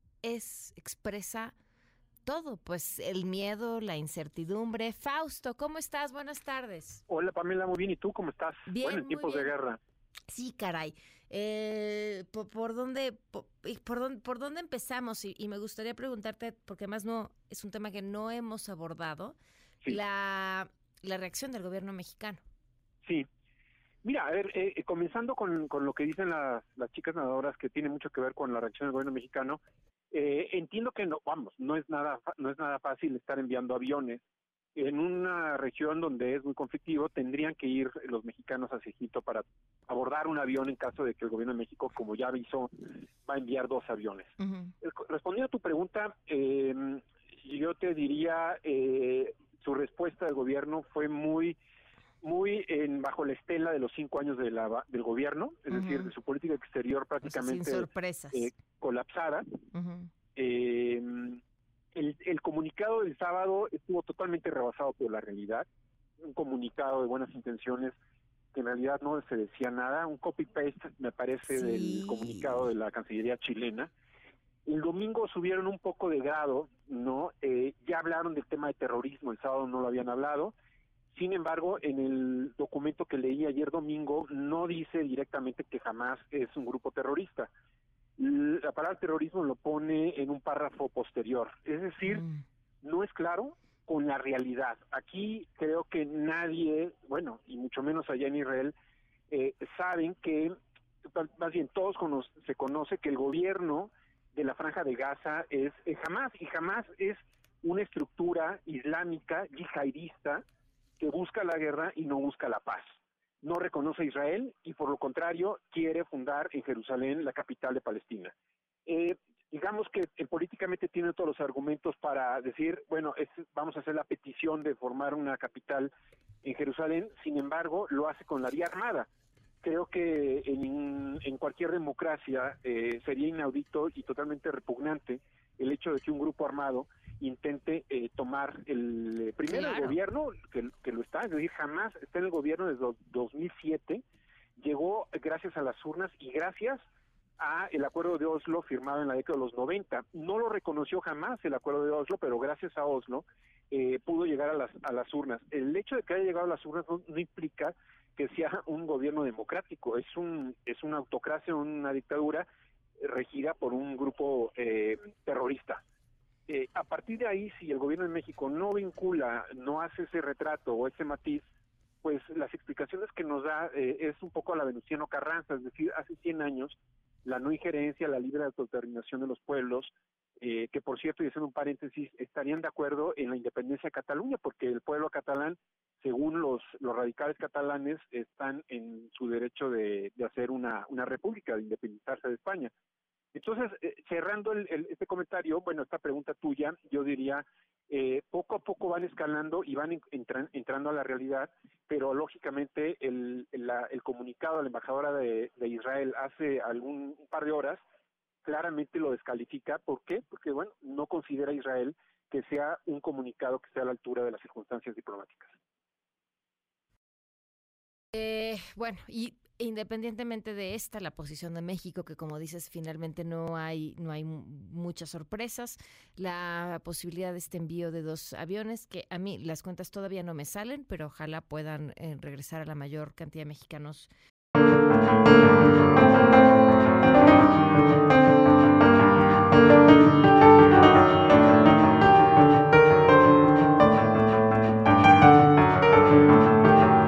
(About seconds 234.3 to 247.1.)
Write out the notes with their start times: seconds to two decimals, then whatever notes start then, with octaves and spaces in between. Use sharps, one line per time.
234.55 D3 A#3
234.72 D3
234.90 A2
235.08 A2
235.26 D3 A#3
235.43 G2
235.61 D3
235.79 F#2
235.96 A2 C4
236.14 A2 A#3
236.32 A2 C4
236.50 A2
236.68 F#2
236.86 F#2
237.03 D#3 C4
237.15 D4
237.21 G2
237.27 D#4
237.39 G2
237.57 D#3
237.74 D3
237.92 D3
238.10 D3 C4
238.27 D3
238.46 G2
238.63 G2
238.81 G2 A#3
239.00 G2
239.16 D#3
239.34 G2
239.52 D3 A#3
239.70 G2 D4
239.88 D3 D#4
240.06 D3
240.24 D3 G4
240.41 G2 A4
240.59 D#3 G4
240.71 F#4
240.77 F#2
240.83 D#4
240.95 F#2
241.12 D#3
241.30 A2 D4
241.48 A2
241.65 D#3 D#4
241.83 F#2
242.01 D#3 G4
242.19 D#3
242.37 D3
242.54 D3
242.72 D#3 A#4
242.90 F#2
243.08 D3 C5
243.25 D3
243.44 D#3
243.62 D#3
243.80 A2 D5
243.97 A2
244.15 A2
244.33 A2
244.51 A2
244.69 A2
244.86 G2 G5
245.04 D#3 G5
245.22 D3 F#5
245.39 D3
245.57 F#2
245.75 F#2
245.82 A#4
245.93 G2 A4
246.11 D3
246.29 A2
246.46 A2
246.64 D#3 G4
246.82 F#2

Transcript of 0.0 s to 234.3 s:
es expresa todo, pues el miedo, la incertidumbre. Fausto, ¿cómo estás? Buenas tardes. Hola Pamela, muy bien. ¿Y tú cómo estás? Bien. Bueno, en tiempos de guerra. Sí, caray. Eh, por, dónde, por, dónde, por dónde empezamos? Y, me gustaría preguntarte, porque además no es un tema que no hemos abordado, la, la reacción del gobierno mexicano. Sí. Mira, a ver, eh, comenzando con, con, lo que dicen las, las chicas nadadoras, que tiene mucho que ver con la reacción del gobierno mexicano, eh, entiendo que no, vamos, no es nada, no es nada fácil estar enviando aviones en una región donde es muy conflictivo. Tendrían que ir los mexicanos hacia Egipto para abordar un avión en caso de que el gobierno de México, como ya avisó, va a enviar dos aviones. Respondiendo a tu pregunta, eh, yo te diría, eh, su respuesta del gobierno fue muy muy en, bajo la estela de los cinco años de la, del gobierno, es decir, de su política exterior prácticamente eh, colapsada. eh, el, el, comunicado del sábado estuvo totalmente rebasado por la realidad, un comunicado de buenas intenciones que en realidad no se decía nada, un copy-paste me parece del comunicado de la Cancillería chilena. El domingo subieron un poco de grado, ¿no? Eh, ya hablaron del tema de terrorismo, el sábado no lo habían hablado, sin embargo, en el documento que leí ayer domingo no dice directamente que jamás es un grupo terrorista. La palabra terrorismo lo pone en un párrafo posterior. Es decir, mm. no es claro con la realidad. Aquí creo que nadie, bueno, y mucho menos allá en Israel, eh, saben que, más bien todos se conoce que el gobierno de la franja de Gaza es jamás, y jamás es una estructura islámica yihadista que busca la guerra y no busca la paz. No reconoce a Israel y por lo contrario quiere fundar en Jerusalén la capital de Palestina. Eh, digamos que políticamente tiene todos los argumentos para decir, bueno, vamos a hacer la petición de formar una capital en Jerusalén, sin embargo, lo hace con la vía armada. Creo que en, cualquier democracia eh, sería inaudito y totalmente repugnante el hecho de que un grupo armado intente eh, tomar el eh, primero el gobierno que, que, lo está, es decir, jamás está en el gobierno desde 2007, llegó gracias a las urnas y gracias a el acuerdo de Oslo firmado en la década de los 90. No lo reconoció jamás el acuerdo de Oslo, pero gracias a Oslo eh, pudo llegar a las, a las urnas. El hecho de que haya llegado a las urnas no, no implica que sea un gobierno democrático, es un es una autocracia, una dictadura regida por un grupo eh, terrorista. Eh, a partir de ahí, si el gobierno de México no vincula, no hace ese retrato o ese matiz, pues las explicaciones que nos da eh, es un poco a la Venustiano Carranza, es decir, hace 100 años la no injerencia, la libre autodeterminación de los pueblos, eh, que por cierto, y haciendo un paréntesis, estarían de acuerdo en la independencia de Cataluña, porque el pueblo catalán, según los, los radicales catalanes, están en su derecho de, de hacer una, una república, de independizarse de España. Entonces, eh, cerrando este comentario, bueno, esta pregunta tuya, yo diría, eh, poco a poco van escalando y van entrando a la realidad, pero lógicamente el, comunicado de la embajadora de, Israel hace algún par de horas claramente lo descalifica. ¿Por qué? Porque, bueno, no considera Israel que sea un comunicado que sea a la altura de las circunstancias diplomáticas. Eh, bueno, y Independientemente de esta, la posición de México, que como dices, finalmente no hay, no hay muchas sorpresas, la posibilidad de este envío de dos aviones, que a mí las cuentas todavía no me salen, pero ojalá puedan eh, regresar a la mayor cantidad de mexicanos